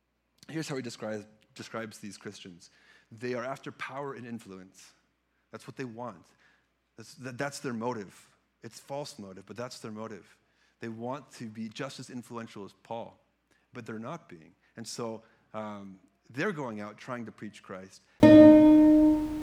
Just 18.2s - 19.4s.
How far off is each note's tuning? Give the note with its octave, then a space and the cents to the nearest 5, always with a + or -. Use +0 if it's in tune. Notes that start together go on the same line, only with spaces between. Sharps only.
D#4 -30